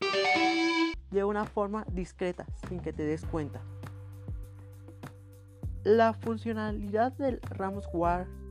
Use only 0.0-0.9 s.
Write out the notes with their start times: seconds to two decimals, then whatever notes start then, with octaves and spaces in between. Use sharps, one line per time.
0.02 G4
0.13 D5
0.25 F#5
0.36 E4